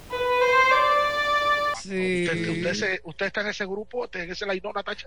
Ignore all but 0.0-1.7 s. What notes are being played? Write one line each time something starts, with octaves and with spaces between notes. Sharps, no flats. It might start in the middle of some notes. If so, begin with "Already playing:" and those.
B4
C5
D5